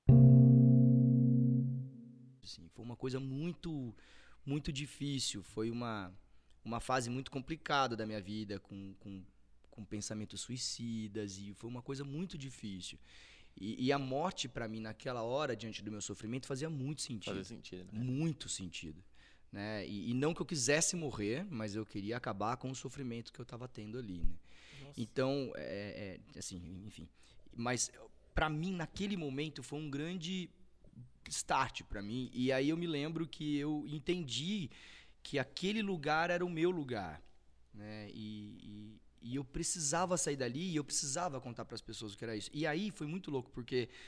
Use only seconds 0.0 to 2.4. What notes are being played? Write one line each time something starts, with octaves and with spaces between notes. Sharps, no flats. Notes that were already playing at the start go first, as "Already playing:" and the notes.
C3 A#3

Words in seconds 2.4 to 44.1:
Assim. Foi uma coisa muito, muito difícil. Foi uma, uma fase muito complicada da minha vida, com, com, com pensamentos suicidas, e foi uma coisa muito difícil. E, e a morte, para mim, naquela hora, diante do meu sofrimento, fazia muito sentido. Faz sentido, né? Muito sentido. Né? E, e não que eu quisesse morrer, mas eu queria acabar com o sofrimento que eu estava tendo ali. Né? Então, é, é, assim, enfim. Mas para mim, naquele momento, foi um grande start para mim. E aí eu me lembro que eu entendi que aquele lugar era o meu lugar. Né? E, e, eu precisava sair dali e eu precisava contar para as pessoas o que era isso. E aí foi muito louco, porque